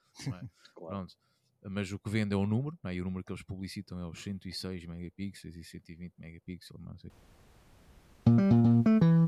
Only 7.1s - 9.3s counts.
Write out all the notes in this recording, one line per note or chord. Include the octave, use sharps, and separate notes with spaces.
A#2
G3
A#2
A#2
A3
E3